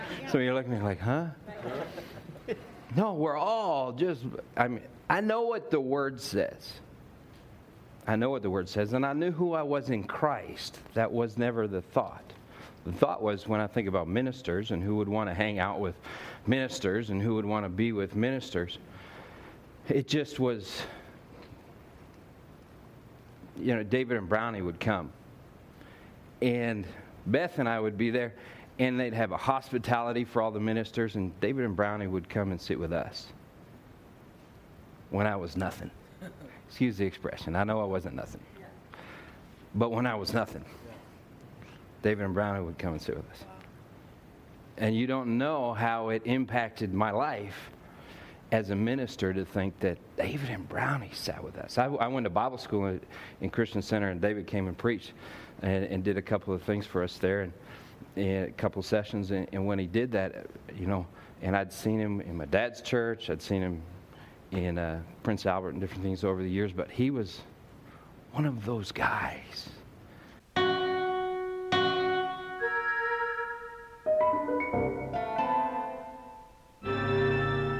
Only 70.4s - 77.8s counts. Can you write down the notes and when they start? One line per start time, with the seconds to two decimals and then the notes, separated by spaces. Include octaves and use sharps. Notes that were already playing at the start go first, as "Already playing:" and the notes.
70.56 F#4
71.72 F#4
72.60 A#4 E6 G#6
74.06 D#5
74.21 B5
74.33 D4
74.48 B4
74.60 C#7
74.73 C2
75.13 A3 F5
75.38 B3 C4 A5
76.84 G#1 C#3 A#3 G4 E6 A6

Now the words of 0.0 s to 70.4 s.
So you're looking at me like, huh? No, we're all just. I mean, I know what the word says. I know what the word says, and I knew who I was in Christ. That was never the thought. The thought was when I think about ministers and who would want to hang out with ministers and who would want to be with ministers, it just was, you know, David and Brownie would come. And Beth and I would be there, and they'd have a hospitality for all the ministers, and David and Brownie would come and sit with us when I was nothing. Excuse the expression. I know I wasn't nothing. But when I was nothing, David and Brownie would come and sit with us. And you don't know how it impacted my life as a minister to think that David and Brownie sat with us. I, I went to Bible school in, in, Christian Center, and David came and preached and, and, did a couple of things for us there, and, and a couple of sessions. And, and, when he did that, you know, and I'd seen him in my dad's church, I'd seen him in uh, Prince Albert and different things over the years, but he was one of those guys.